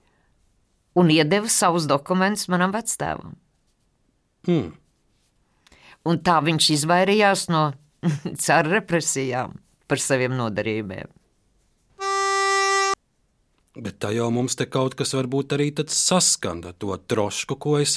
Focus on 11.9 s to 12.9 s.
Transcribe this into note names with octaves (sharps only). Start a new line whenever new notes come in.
G4